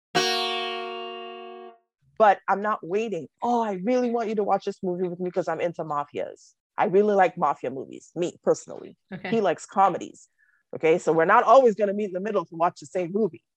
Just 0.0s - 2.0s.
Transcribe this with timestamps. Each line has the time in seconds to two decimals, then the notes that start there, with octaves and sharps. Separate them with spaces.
0.15 A#3 F#4